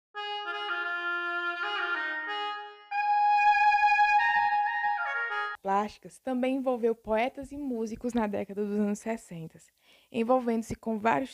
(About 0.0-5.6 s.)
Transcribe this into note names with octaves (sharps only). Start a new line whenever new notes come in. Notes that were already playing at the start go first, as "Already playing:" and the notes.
G#4
F4
G#4
F4
F4
F4
G#4
F4
D#4
G#4
G#5
A#5
G#5
G#5
A#5
G#5
F5
C#5
A#4
G#4